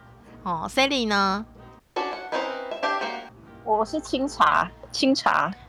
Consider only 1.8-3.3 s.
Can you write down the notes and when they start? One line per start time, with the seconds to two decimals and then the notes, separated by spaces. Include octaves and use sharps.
1.96 C#4 D4 F#4
2.13 F#5
2.32 C4 C#4 D#4 E4 B4
2.71 E5
2.83 D4 G4 E5 G5
3.01 A#3 F#4 G5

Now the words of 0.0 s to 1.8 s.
哦，Sally 呢？